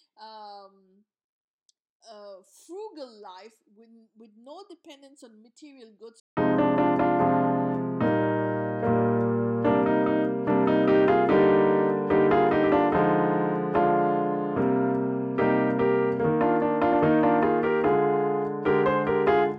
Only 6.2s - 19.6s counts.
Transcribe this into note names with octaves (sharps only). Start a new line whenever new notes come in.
C3 F3 G#3 D#4
D4
D4 F4
D4 F4
C3 F3 G#3
A#2 G3 A#3 D#4
A#2 G3 A#3
C3 G3 A#3 D4
D#4
D#4
C3 G3 A#3 D4
D#4
D#4 G4
F4 G#4
D3 G3 A#3 D#4 G4
D3 G3 A#3 D#4 G4
F4 G#4
D#4 G4
G4
D4 F4
D3 F3 G#3 D#4
D3 F3 G#3 D4 F4
C3 G3 A#3
C3 G3 A#3 D#4 G4
G4 A#4
D#3 A#3
D4 F4
D4
D4 F4
D4
D#3 A#3 D#4
D4 F4
F4 G#4
G4 A#4
D3 G#3 F4 G#4
D3 G#3 G4 A#4
G#4 C5
G4 A#4
F4 G#4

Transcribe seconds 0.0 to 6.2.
um, uh, frugal life with, with no dependence on material goods,